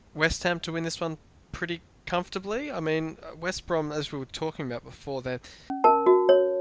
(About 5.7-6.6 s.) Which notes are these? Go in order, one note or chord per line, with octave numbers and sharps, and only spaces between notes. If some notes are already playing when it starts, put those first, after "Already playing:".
Already playing: C#4
A#4 A5
F#4
C#5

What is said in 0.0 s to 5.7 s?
West Ham to win this one pretty comfortably. I mean, West Brom, as we were talking about before, they're